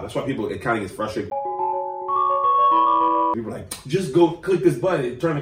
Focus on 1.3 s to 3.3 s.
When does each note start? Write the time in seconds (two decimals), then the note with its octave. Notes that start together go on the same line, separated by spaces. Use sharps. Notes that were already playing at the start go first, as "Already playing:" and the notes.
1.31 C#5 G#5
1.45 F#4
1.59 F#4 A5
1.73 C#5
1.87 C#5
2.01 F#4
2.08 C#6
2.16 F#4 D6
2.30 C#5
2.44 B4 C#6
2.58 D5 C#6
2.71 E4 B5
2.86 E4 D6
3.01 B4 B5
3.14 D5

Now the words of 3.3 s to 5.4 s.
People are like, just go click this button and turn the.